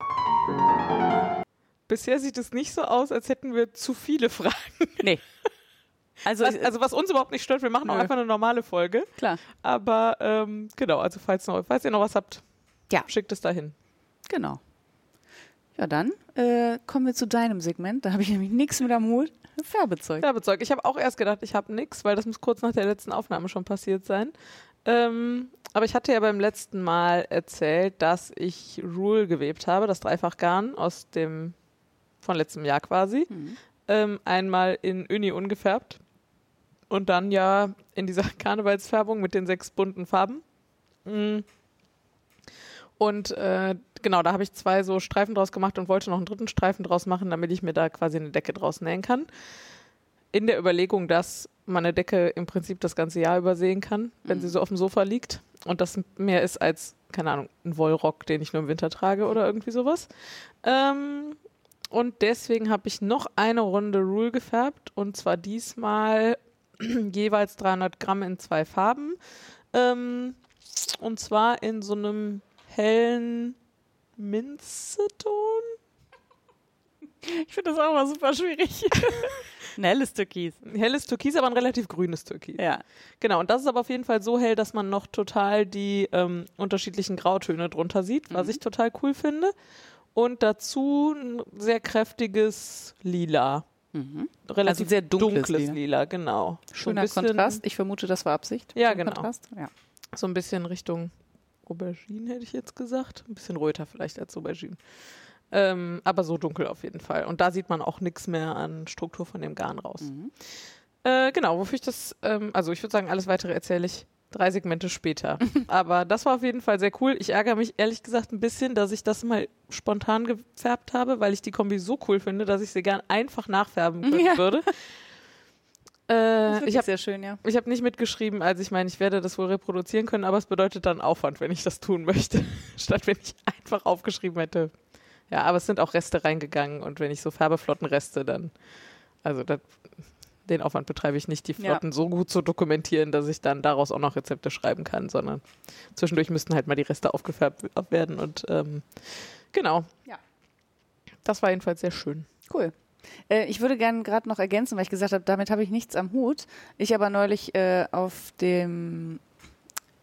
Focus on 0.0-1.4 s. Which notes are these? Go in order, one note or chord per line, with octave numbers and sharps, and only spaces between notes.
C#6
C6
B5
D#2 A#5
C#3 F#3 A#3
A#5
E2 A5
G#5
C3 F3 A3 G5
F#5
F#2 F5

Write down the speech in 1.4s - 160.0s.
bisher sieht es nicht so aus, als hätten wir zu viele Fragen. Nee. Also, Was, also was uns überhaupt nicht stört, wir machen auch Nö. einfach eine normale Folge. klar, Aber ähm, genau, also falls, noch, falls ihr noch was habt, Ja. schickt es dahin. genau. Ja, dann äh, kommen wir zu deinem Segment. Da habe ich nämlich nichts mit am Hut. Färbezeug. Färbezeug. Ich habe auch erst gedacht, ich habe nix, weil das muss kurz nach der letzten Aufnahme schon passiert sein. Ähm, aber ich hatte ja beim letzten Mal erzählt, dass ich Rule gewebt habe, das Dreifachgarn aus dem von letztem Jahr quasi. Mhm. Ähm, einmal in Uni ungefärbt und dann ja in dieser Karnevalsfärbung mit den sechs bunten Farben. Mm. Und äh, genau, da habe ich zwei so Streifen draus gemacht und wollte noch einen dritten Streifen draus machen, damit ich mir da quasi eine Decke draus nähen kann. In der Überlegung, dass man eine Decke im Prinzip das ganze Jahr übersehen kann, wenn Mhm. sie so auf dem Sofa liegt und das mehr ist als, keine Ahnung, ein Wollrock, den ich nur im Winter trage oder irgendwie sowas. Ähm, und deswegen habe ich noch eine Runde Rule gefärbt und zwar diesmal jeweils 300 Gramm in zwei Farben. Ähm, und zwar in so einem hellen Minzeton. Ich finde das auch mal super schwierig. Ein helles Türkis. Ein helles Türkis, aber ein relativ grünes Türkis. Ja. Genau, und das ist aber auf jeden Fall so hell, dass man noch total die ähm, unterschiedlichen Grautöne drunter sieht, was Mhm. ich total cool finde. Und dazu ein sehr kräftiges Lila. Mhm. Relativ Also sehr dunkles Lila. Lila. genau. So Schöner bisschen- Kontrast. Ich vermute, das war Absicht. Ja, genau. Kontrast. Ja. So ein bisschen Richtung Aubergine, hätte ich jetzt gesagt. Ein bisschen röter vielleicht als Aubergine. Ähm, aber so dunkel auf jeden Fall. Und da sieht man auch nichts mehr an Struktur von dem Garn raus. Mhm. Äh, genau, wofür ich das, ähm, also ich würde sagen, alles weitere erzähle ich drei Segmente später. Aber das war auf jeden Fall sehr cool. Ich ärgere mich ehrlich gesagt ein bisschen, dass ich das mal spontan gefärbt habe, weil ich die Kombi so cool finde, dass ich sie gern einfach nachfärben Ja. würde. Äh, ich habe sehr schön, ja. ich hab nicht mitgeschrieben, also ich meine, ich werde das wohl reproduzieren können, aber es bedeutet dann Aufwand, wenn ich das tun möchte, statt wenn ich einfach aufgeschrieben hätte. Ja, aber es sind auch Reste reingegangen und wenn ich so Färbeflottenreste, dann, also das, den Aufwand betreibe ich nicht, die Ja. Flotten so gut zu dokumentieren, dass ich dann daraus auch noch Rezepte schreiben kann, sondern zwischendurch müssten halt mal die Reste aufgefärbt werden und ähm, genau. Ja. Das war jedenfalls sehr schön. Cool. Äh, ich würde gerne gerade noch ergänzen, weil ich gesagt habe, damit habe ich nichts am Hut. Ich aber neulich äh, auf dem